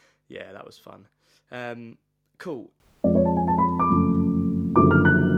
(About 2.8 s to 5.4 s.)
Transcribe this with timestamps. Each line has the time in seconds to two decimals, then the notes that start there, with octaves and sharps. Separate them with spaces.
3.04 F2 F3 G#3 D5
3.15 C#5
3.25 A5
3.37 G#5
3.48 A5
3.58 B5
3.79 D6
3.90 F#1 F2 F3 A3 C#4
4.76 F#1 F#2 D3 F3 D6
4.91 F6
5.05 F#6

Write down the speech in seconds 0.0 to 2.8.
yeah, that was fun. Um, cool.